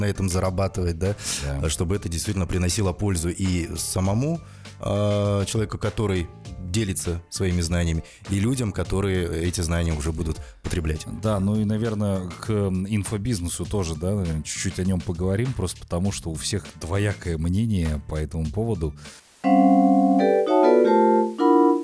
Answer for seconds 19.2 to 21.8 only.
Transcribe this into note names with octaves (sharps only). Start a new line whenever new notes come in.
G3 C4 C#4 C5 F5 F#5
G4 A4 B4 D5 G5
D#4 F#4 C#5 E5 F#5 A5
B3 F4 F#4 A4 B4 D5
A3 F4 G4 A#4 C5 A5
D4 E4 F4 A#4 F#5 B5